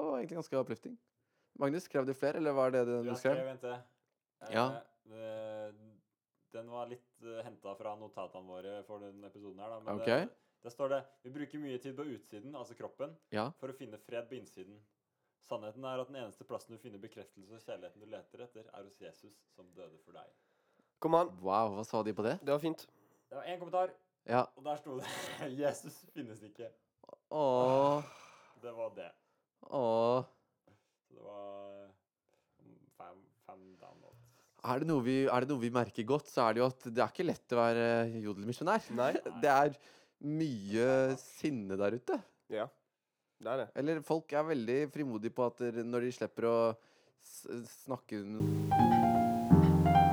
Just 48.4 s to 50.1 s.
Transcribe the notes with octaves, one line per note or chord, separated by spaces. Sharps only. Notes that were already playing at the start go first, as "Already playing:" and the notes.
Already playing: G#2 D#3 G3
G5
A#2 F3 G#5
G5
F5
F5
F2 D#3 G3
F5
G5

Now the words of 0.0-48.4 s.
det var egentlig ganske uplifting. Magnus, skrev du flere, eller var det det du Jeg skrev? Ja, en til. Eh, Ja. det- Den var litt uh, henta fra notatene våre for denne episoden her, da. Men okay. det, der står det Vi bruker mye tid på utsiden, altså kroppen, Ja. for å finne fred på innsiden. Sannheten er at den eneste plassen du finner bekreftelse og kjærligheten du leter etter, er hos Jesus, som døde for deg. Kom an. Wow, hva sa de på det? Det var fint. Det var én kommentar, Ja. og der sto det 'Jesus finnes ikke'. Åh. Det var det. Åh. Så det var uh, fem, fem downloads. Er det, noe vi, er det noe vi merker godt, så er det jo at det er ikke lett å være jodelmisjonær. Nei. Det er mye sinne der ute. Ja. Det er det. Eller folk er veldig frimodige på at når de slipper å snakke med